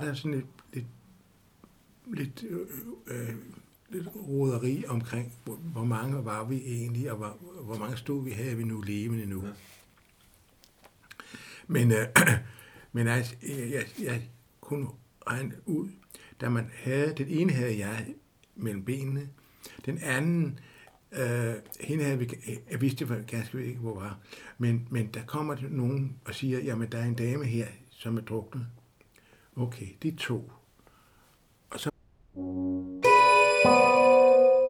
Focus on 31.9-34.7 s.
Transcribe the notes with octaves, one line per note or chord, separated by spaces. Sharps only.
F#2 C#4
G#4 B4 D5 D#7
B3 C5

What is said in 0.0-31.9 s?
der sådan et lidt, lidt, øh, øh, lidt roderi omkring, hvor, hvor mange var vi egentlig, og hvor, hvor mange stod vi, havde vi nu levende nu. Ja. Men, øh, men altså, jeg, jeg, jeg kunne regne ud, da man havde, den ene havde jeg mellem benene, den anden, øh, hende havde vi, jeg vidste ganske ikke, hvor var, men, men der kommer nogen og siger, jamen der er en dame her, som er druknet. Okay, det er to. Og så